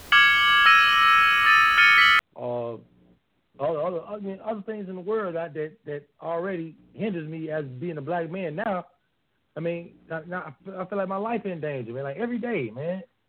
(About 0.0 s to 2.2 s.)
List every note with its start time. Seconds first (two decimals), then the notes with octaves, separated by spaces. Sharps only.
0.12 D6 F6 G#6 C#7 F#7
0.66 E6 A#6 D#7
1.45 D#6 A6 D#7
1.78 F6 A6 C#7 D#7
1.98 B6 F#7